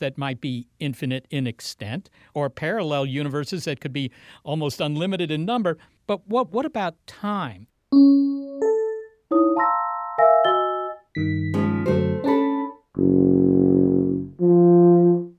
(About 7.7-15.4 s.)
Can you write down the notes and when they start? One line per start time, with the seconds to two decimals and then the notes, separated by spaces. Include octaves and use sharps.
7.92 C#4
8.62 A4
9.31 D#4 E4 C#5 D#6
9.56 F5 A5 A#5 C6 E6 A#6
10.18 A#4 E5 F5 G#5 E6 A#6
10.45 F#4 D#5 G#5 E6 A6 G7
11.15 G2 D#3 B6
11.54 F3 G#3 C#4
11.86 F#2 D3 F#3 A3 C5
12.24 C#4 D4 A4 A5 B5
12.97 F#1
14.41 F3